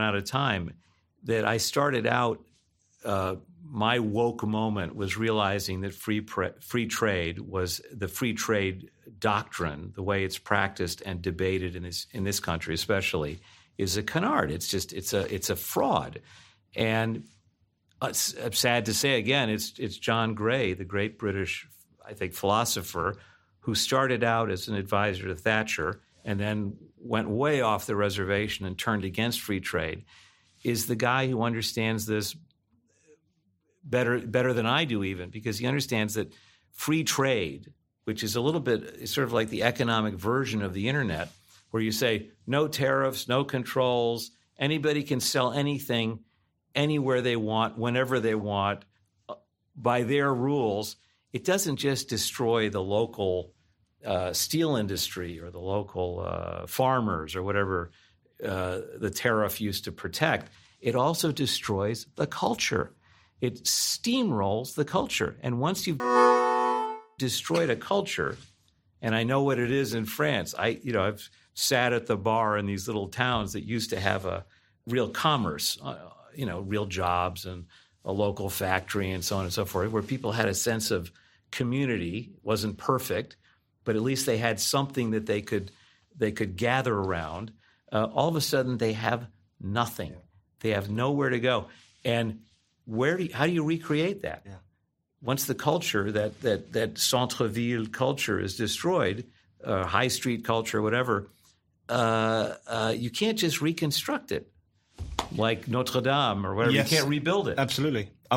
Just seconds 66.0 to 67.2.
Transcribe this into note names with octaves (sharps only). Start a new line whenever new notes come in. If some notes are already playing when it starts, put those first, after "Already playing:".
Already playing: B3 F#4
A4
A4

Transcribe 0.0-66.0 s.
out of time that I started out. Uh, my woke moment was realizing that free pre- free trade was the free trade doctrine, the way it's practiced and debated in this in this country, especially, is a canard. It's just it's a it's a fraud, and Uh, it's, it's uh, sad to say again, it's it's John Gray, the great British, I think, philosopher, who started out as an advisor to Thatcher and then went way off the reservation and turned against free trade, is the guy who understands this better better than I do, even because he understands that free trade, which is a little bit sort of like the economic version of the internet, where you say no tariffs, no controls, anybody can sell anything anywhere they want, whenever they want, uh, by their rules. It doesn't just destroy the local uh, steel industry or the local uh, farmers or whatever uh, the tariff used to protect. It also destroys the culture it steamrolls the culture. And once you've